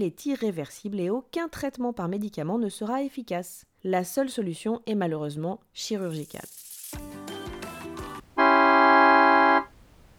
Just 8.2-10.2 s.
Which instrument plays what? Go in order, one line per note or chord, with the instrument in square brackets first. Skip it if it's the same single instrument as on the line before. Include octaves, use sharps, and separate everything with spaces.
[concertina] C#4 E4 G4 G#5 C6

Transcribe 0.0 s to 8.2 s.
est irréversible et aucun traitement par médicament ne sera efficace. La seule solution est malheureusement chirurgicale.